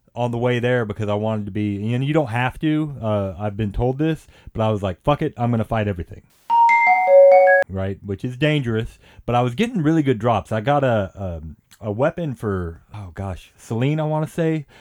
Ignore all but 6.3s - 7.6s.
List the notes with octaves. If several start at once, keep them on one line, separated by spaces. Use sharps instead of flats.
A#5
C7
F#5
C#5
F#5
G#6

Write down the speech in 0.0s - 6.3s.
on the way there because I wanted to be. And you don't have to. Uh, I've been told this, but I was like, fuck it, I'm gonna fight everything,